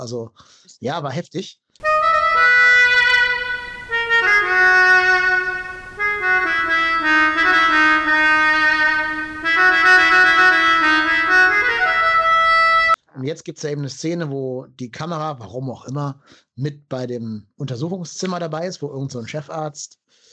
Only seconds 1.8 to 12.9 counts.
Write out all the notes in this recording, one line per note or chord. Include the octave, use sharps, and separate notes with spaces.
D#5
E5
D#5
E5
B4
A#4
A#4
F#4
G#4
F#4
G#4
F#4
F#4
E4
E4
D#4
E4
F#4
E4
D#4
D#4
E4
F#4
E4
F#4
E4
F#4
E4
F#4
E4
D#4
E4
F#4
G#4
B4
A#4
F#5
E5
E5
E5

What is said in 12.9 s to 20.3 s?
Und jetzt gibt's ja eben eine Szene, wo die Kamera, warum auch immer, mit bei dem Untersuchungszimmer dabei ist, wo irgend so ein Chefarzt